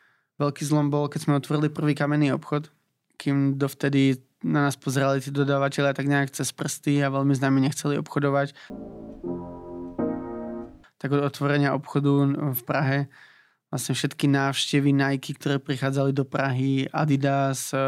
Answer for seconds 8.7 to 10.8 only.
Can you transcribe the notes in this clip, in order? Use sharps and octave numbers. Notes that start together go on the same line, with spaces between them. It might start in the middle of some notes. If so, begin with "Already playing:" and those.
Already playing: A1 A2 G3 C4
F2 C3 F3
A#2 F3 C4 D#4 A#4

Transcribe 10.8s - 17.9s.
tak od otvorenia obchodu v Prahe vlastne všetky návštevy Nike, ktoré prichádzali do Prahy, Adidas,